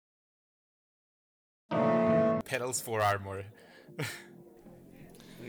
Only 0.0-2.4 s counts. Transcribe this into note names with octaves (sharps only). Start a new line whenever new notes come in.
A#2 C#3 F3 A3 D4 D#4
G#2 E3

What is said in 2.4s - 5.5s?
Pedals for Armor. Muy